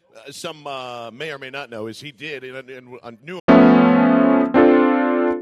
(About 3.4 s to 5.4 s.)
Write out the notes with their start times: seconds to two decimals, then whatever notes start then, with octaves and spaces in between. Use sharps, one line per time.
3.48 F3 A3 B3 C#4 E5
4.54 C4 D4 F4 A4